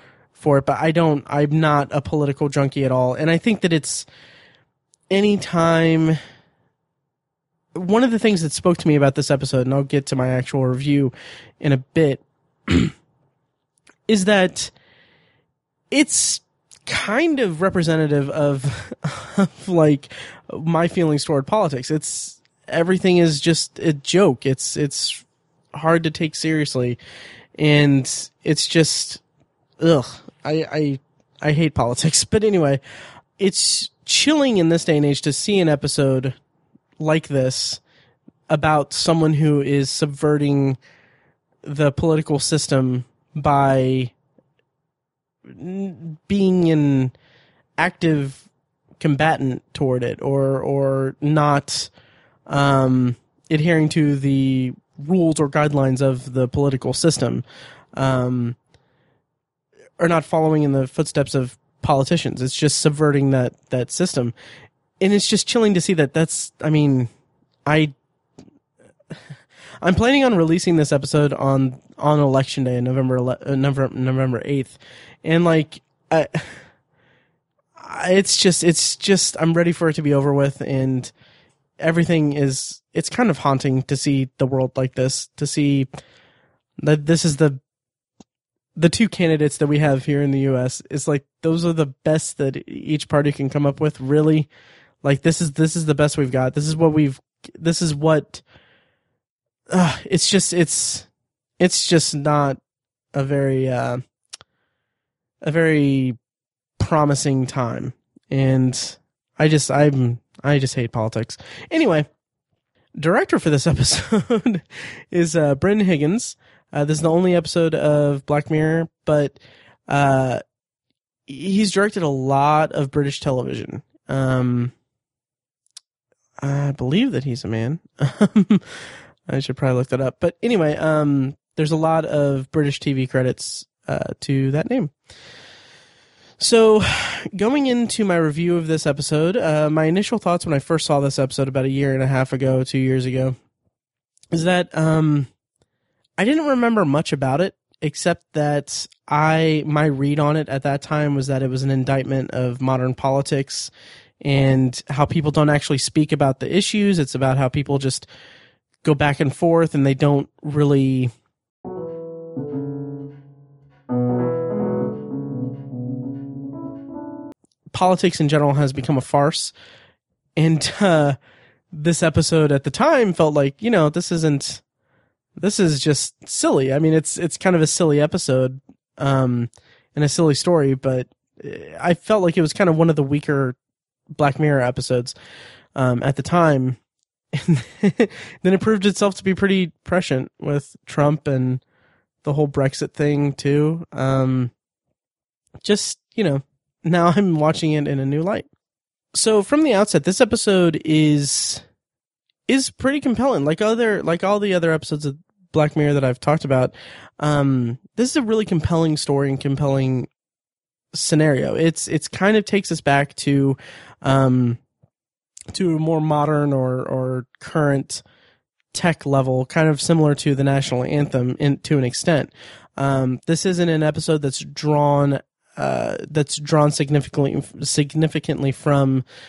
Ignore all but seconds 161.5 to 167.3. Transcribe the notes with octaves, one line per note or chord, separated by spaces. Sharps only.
F#3
E3
D3
C#3
B2
F#3
E3
G#3
F#3
E3
D3
C#3
B2
C#3
B2
C#3
C#3
D3
C#4
E4
C#4
E4
D4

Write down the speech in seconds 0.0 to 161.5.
for it. But I don't. I'm not a political junkie at all. And I think that it's any time. One of the things that spoke to me about this episode, and I'll get to my actual review in a bit, is that it's kind of representative of, of like my feelings toward politics. It's everything is just a joke. It's it's hard to take seriously, and it's just ugh. I I I hate politics. But anyway, it's chilling in this day and age to see an episode like this about someone who is subverting the political system by being an active combatant toward it or or not um, adhering to the rules or guidelines of the political system um, or not following in the footsteps of politicians. It's just subverting that that system. And it's just chilling to see that that's i mean i i'm planning on releasing this episode on on election day november uh, november november 8th and like I, it's just it's just I'm ready for it to be over with and everything is it's kind of haunting to see the world like this to see that this is the the two candidates that we have here in the US is like those are the best that each party can come up with really. Like this is this is the best we've got. This is what we've this is what uh, it's just it's it's just not a very uh a very promising time. And I just, I'm, I just hate politics. Anyway, director for this episode is uh, Brendan Higgins. Uh, this is the only episode of Black Mirror, but uh, he's directed a lot of British television. Um, I believe that he's a man. I should probably look that up. But anyway, um, there's a lot of British TV credits uh, to that name. So, going into my review of this episode, uh, my initial thoughts when I first saw this episode about a year and a half ago, two years ago, is that um, I didn't remember much about it except that I my read on it at that time was that it was an indictment of modern politics and how people don't actually speak about the issues. It's about how people just go back and forth and they don't really